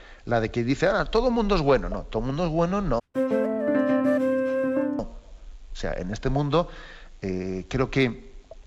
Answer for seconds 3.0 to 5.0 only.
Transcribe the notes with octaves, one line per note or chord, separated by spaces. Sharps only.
C4 C5
A3 C5
E5
D5
D4
C4
C4
C4 D5
C5
C4
D4